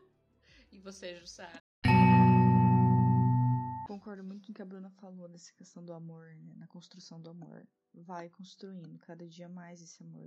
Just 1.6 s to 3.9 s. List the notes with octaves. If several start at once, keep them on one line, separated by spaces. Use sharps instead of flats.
G2 B2 F#3 A5 A#6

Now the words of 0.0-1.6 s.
e você, Jussara?